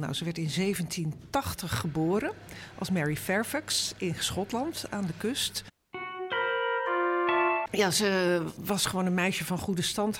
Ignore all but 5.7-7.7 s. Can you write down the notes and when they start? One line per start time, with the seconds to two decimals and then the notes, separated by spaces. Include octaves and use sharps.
5.94 F#4
6.32 A#4 C5 B5
6.86 F4 D5
7.29 E5 A5 C#6